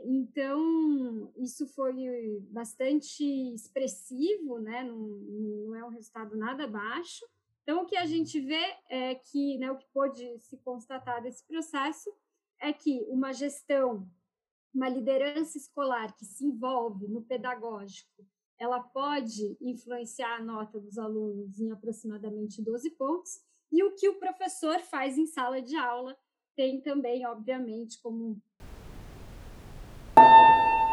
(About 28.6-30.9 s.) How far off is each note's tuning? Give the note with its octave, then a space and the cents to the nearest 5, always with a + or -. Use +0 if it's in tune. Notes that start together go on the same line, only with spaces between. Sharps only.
A5 +35